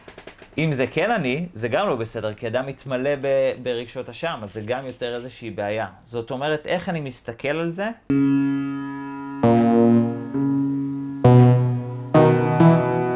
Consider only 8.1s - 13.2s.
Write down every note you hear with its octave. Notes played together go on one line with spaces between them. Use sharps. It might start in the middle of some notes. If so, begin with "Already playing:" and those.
Already playing: C#3
A#2
C#3
B2
B2 D#3
E3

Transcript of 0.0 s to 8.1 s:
אם זה כן אני, זה גם לא בסדר, כי אדם מתמלא ב, ברגשות אשם, אז זה גם יוצר איזושהי בעיה. זאת אומרת, איך אני מסתכל על זה,